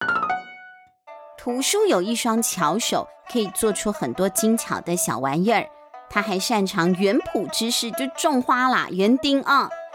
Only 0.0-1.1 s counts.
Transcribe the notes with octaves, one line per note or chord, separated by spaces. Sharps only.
F#6
F6
E6
D#6
F#5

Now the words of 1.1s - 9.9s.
土叔有一双巧手，可以做出很多精巧的小玩意儿。他还擅长园圃之事，就种花啦，园丁啊，